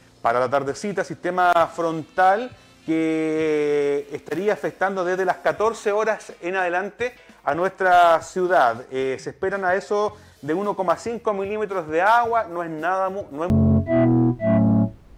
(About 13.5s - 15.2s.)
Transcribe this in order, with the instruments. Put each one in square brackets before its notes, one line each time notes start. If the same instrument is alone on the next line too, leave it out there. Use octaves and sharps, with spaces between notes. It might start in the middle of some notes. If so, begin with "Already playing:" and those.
Already playing: [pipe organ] F#2 C#3 A3
B2 B3 E4 E5
A2 F#3 A3 C#4 E5